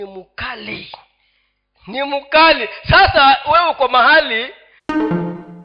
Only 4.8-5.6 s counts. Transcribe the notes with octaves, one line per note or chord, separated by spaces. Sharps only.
D#4
A3
F3